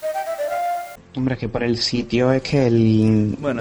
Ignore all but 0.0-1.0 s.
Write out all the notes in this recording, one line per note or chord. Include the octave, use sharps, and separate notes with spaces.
D#5
G5
E5
D5
F5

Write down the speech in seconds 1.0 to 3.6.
Hombre, es que por el sitio es que el, Bueno,